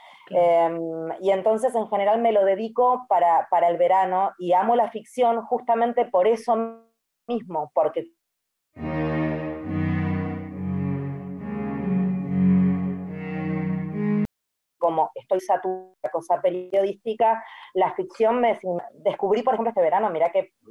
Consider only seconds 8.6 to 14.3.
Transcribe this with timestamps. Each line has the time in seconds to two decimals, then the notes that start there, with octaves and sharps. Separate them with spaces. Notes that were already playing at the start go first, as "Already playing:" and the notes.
8.79 D#2 D#3 D#4
9.64 F#2 D#3 B3
10.49 F#2 C#3
11.36 D#2 C#3 G#3
11.79 F#3
12.21 F#2 C#3 F#3
13.07 F#2 D#3 F#3
13.92 D#3 G#3